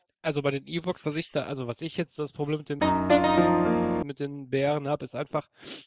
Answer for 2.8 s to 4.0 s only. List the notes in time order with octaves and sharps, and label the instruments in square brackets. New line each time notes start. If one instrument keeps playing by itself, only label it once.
[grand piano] F#2 [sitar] D#4
[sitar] D4 [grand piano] F4
[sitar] D#4
[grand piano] F3
A#3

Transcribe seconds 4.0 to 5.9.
mit den Bären habe, ist einfach,